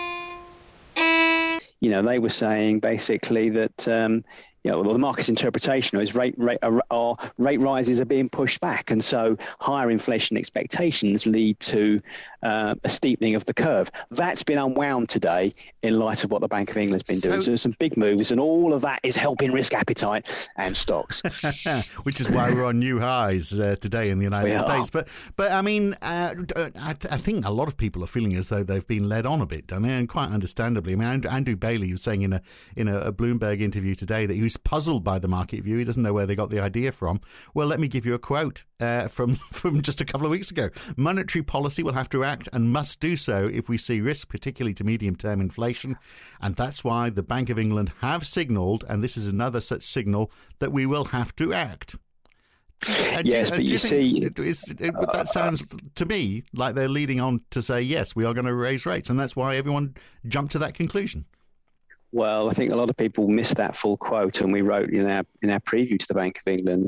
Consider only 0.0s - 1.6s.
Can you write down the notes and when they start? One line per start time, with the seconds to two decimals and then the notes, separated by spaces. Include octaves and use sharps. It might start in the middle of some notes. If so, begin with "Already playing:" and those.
Already playing: F4
0.96 E4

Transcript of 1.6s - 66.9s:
you know they were saying basically that um, you know, well, the market's interpretation is rate, rate, uh, rate rises are being pushed back. And so higher inflation expectations lead to uh, a steepening of the curve. That's been unwound today in light of what the Bank of England's been so, doing. So there's some big moves, and all of that is helping risk appetite and stocks. Which is why we're on new highs uh, today in the United States. Are. But, but I mean, uh, I, I, think a lot of people are feeling as though they've been led on a bit, don't they? And quite understandably. I mean, Andrew Bailey was saying in a in a, a Bloomberg interview today that he was puzzled by the market view. He doesn't know where they got the idea from. Well, let me give you a quote uh, from from just a couple of weeks ago. Monetary policy will have to act and must do so if we see risk, particularly to medium term inflation, and that's why the Bank of England have signalled, and this is another such signal that we will have to act. And yes, do, but you, you see, it, it, that sounds to me like they're leading on to say yes, we are going to raise rates, and that's why everyone jumped to that conclusion. Well, I think a lot of people missed that full quote, and we wrote in our in our preview to the Bank of England.